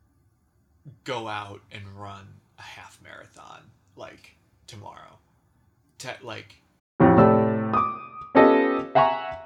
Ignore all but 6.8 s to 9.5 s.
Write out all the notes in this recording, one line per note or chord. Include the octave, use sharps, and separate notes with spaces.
A1 F2 A2
A2 C3 A3 D5 E6
D6 D#6
B3 C#4 F4 G4 A4 D#5
E5 F#5 G#5 A#5 C#6